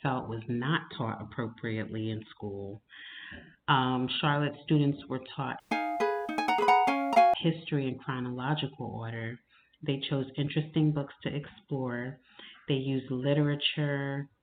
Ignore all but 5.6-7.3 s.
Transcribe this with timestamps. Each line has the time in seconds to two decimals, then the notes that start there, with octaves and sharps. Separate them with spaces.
5.71 D#4 F5 G#5
6.00 G#4 B4
6.29 D#4
6.38 G#5
6.48 F#5 A#5
6.58 G#4 B4 B5
6.68 F#5 A#5
6.87 C#4 F5 G#5
7.13 A#5
7.16 F#4 F5 G#5